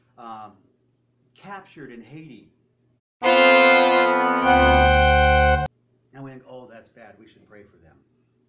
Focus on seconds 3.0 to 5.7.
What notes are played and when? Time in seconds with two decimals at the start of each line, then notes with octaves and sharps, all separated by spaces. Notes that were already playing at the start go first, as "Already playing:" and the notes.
3.23 F2 B3 F4 C5
4.44 D2 C5 F#5 G5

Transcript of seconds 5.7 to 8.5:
And we think, oh, that's bad. We should pray for them.